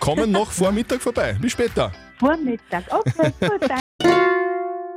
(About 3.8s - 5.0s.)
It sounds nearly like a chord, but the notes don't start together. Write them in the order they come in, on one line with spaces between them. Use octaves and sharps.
F#5 F4 F#4 F5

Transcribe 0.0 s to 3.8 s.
Kommen noch vor Mittag vorbei. Bis später. Vormittag. Okay, gut, danke.